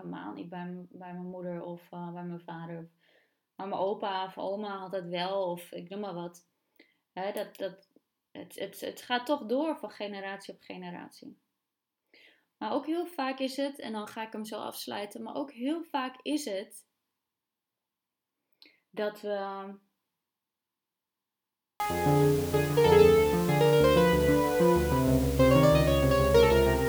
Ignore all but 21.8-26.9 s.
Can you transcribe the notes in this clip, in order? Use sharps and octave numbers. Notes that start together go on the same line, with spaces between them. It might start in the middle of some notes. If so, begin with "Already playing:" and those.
Already playing: G#4
F2
D3
F2
F2
D3 G#4
D3
A#4
F2 A4
G#4
D2 A4
D2
F3
D3 G#4
A#4
D3
A#4
D2 C5
F3 B4
D2
D3
D3
F3
D2
C3
C#2
C#2
C3 C5
C#5
D#3
D5
C#2 D#5
C#2 C#5
C3
C#5
C#2
C3 A#4
A4
C#2 A#4
C3